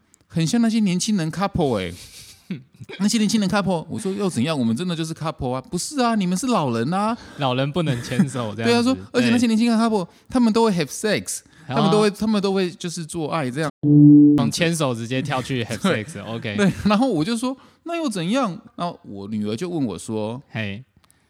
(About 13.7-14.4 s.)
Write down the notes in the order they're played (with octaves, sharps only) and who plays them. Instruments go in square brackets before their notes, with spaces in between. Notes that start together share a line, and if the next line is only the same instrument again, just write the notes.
[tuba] D3